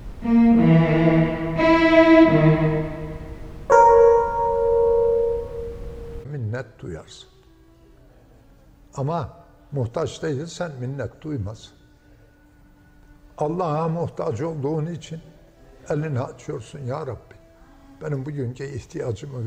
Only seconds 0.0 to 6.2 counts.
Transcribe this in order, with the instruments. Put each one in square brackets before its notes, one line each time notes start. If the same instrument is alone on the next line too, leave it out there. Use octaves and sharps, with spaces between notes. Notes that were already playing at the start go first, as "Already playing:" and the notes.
[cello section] A#3
E3
E4
D#3
[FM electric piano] A#4 B4 C#5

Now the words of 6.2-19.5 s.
minnet duyarsın. Ama muhtaç değilsen minnet duymaz. Allah'a muhtaç olduğun için elini açıyorsun ya Rabbi. Benim bugünkü ihtiyacımı